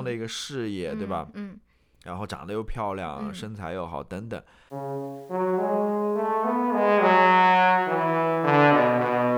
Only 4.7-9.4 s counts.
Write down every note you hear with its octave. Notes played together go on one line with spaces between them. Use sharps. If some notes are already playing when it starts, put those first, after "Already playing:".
Already playing: C#3
F#3
G#3
A3
B3
G#3
F#3
E3
D3
B2
B2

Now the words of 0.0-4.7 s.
的一个事业，对吧？嗯。然后长得又漂亮，嗯。身材又好等等，